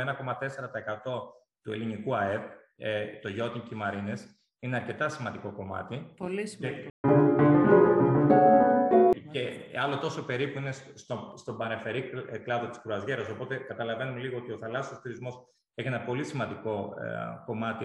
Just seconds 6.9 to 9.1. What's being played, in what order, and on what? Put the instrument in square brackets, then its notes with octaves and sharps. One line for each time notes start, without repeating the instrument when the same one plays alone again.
[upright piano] C#3
[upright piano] D3 [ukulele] F4 G#4 D5
[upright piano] D3
F3
G#3
[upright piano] F#3 [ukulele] F4 G#4 B4 D5
[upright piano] F3
C#3
D3
[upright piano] G#3 [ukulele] A4 C#5 F#5 A5
[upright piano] A3
C#4
B3
[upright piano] A3 [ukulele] F#4 B4 F5